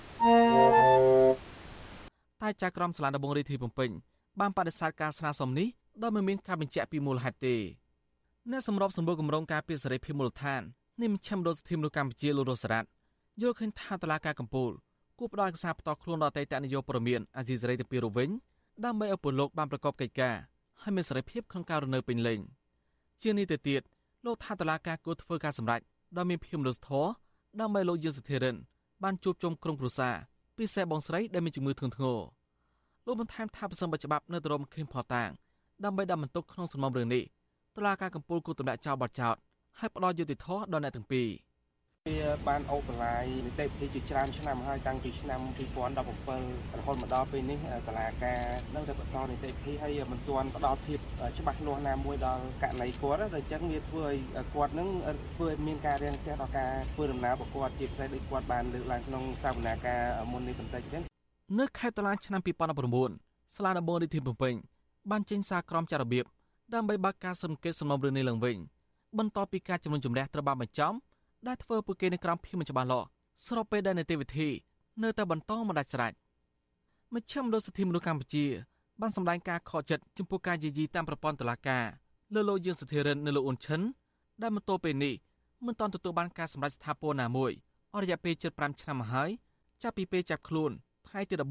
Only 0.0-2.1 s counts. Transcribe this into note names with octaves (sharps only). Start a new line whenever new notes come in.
A#3 A#5
C3
C3 A5